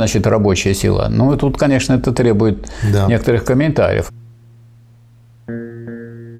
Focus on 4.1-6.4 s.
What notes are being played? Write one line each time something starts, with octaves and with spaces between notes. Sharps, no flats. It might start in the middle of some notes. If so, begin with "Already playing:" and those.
Already playing: A#2
A#2
A#2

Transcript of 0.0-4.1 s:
значит рабочая сила? Ну, тут, конечно, это требует да. некоторых комментариев.